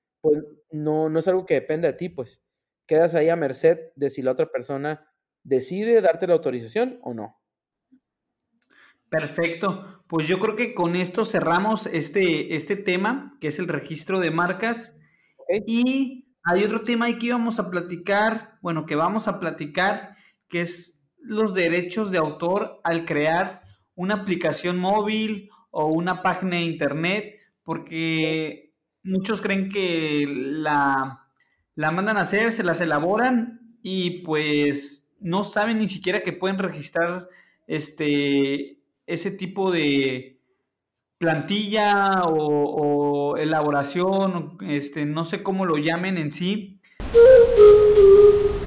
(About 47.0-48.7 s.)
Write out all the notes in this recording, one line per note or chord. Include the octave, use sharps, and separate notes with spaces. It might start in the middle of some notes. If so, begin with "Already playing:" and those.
A#4
C5
A#4
G#4
G#4
G4
G#4